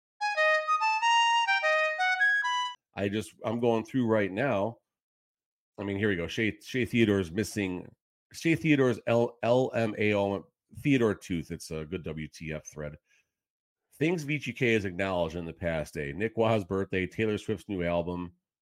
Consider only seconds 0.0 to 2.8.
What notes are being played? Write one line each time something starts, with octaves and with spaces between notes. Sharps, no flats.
G#5
D#5
D#6
A5
A#5
G5
D#5
F#5
G#6
B5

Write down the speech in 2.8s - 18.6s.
I just, I'm going through right now. I mean, here we go. Shea, Shea Theodore's missing. Shea Theodore's L, LMAO Theodore Tooth. It's a good WTF thread. Things VGK has acknowledged in the past day. Nick Roy's birthday, Taylor Swift's new album,